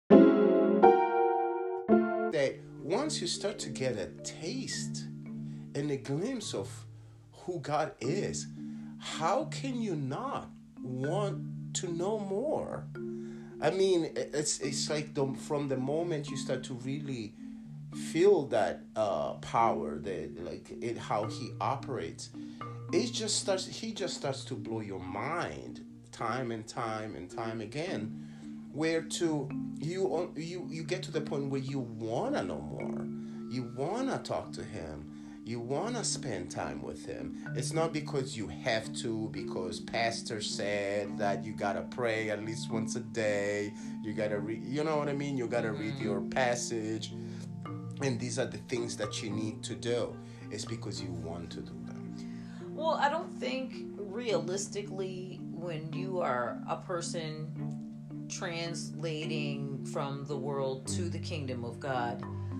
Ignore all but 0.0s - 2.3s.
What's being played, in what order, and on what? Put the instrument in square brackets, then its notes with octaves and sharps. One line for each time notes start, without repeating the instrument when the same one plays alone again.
[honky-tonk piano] F#3 G#3 C4 C#4 E4
F4 F#4 A#4 G5
A3 F4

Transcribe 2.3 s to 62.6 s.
that once you start to get a taste and a glimpse of who God is, how can you not want to know more? I mean, it's it's like the, from the moment you start to really feel that uh, power, that like it, how He operates, it just starts. He just starts to blow your mind time and time and time again where to you you you get to the point where you want to know more you want to talk to him you want to spend time with him. It's not because you have to because pastor said that you got to pray at least once a day. You got to read you know what i mean? You got to read mm-hmm. your passage. And these are the things that you need to do. It's because you want to do them. Well i don't think realistically when you are a person translating from the world to the kingdom of God,